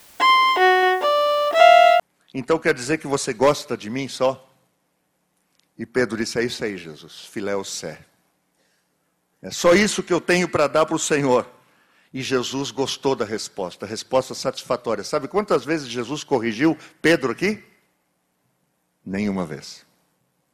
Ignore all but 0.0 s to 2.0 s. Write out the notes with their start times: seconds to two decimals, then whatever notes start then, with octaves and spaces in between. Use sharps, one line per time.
0.20 C6
0.59 F#4
1.02 D5
1.54 E5 F5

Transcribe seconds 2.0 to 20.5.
então quer dizer que você gosta de mim só? E Pedro disse: É isso aí, Jesus, filéu sé. É só isso que eu tenho para dar para o Senhor. E Jesus gostou da resposta, resposta satisfatória. Sabe quantas vezes Jesus corrigiu Pedro aqui? Nenhuma vez.